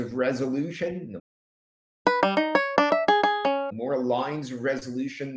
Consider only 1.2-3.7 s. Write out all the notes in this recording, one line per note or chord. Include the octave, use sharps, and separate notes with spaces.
B4
G3
D#4
C#5
D4
E5
G#4
G#4
C#4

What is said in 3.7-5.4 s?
more lines of resolution,